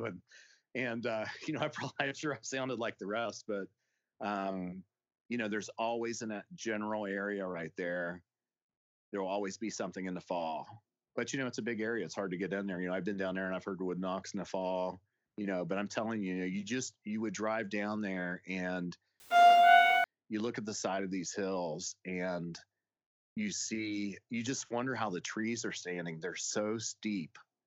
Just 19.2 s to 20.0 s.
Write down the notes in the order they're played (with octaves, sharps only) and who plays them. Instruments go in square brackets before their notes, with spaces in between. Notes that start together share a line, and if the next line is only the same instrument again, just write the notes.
[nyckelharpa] F5
F#5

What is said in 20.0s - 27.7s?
you look at the side of these hills and you see you just wonder how the trees are standing. They're so steep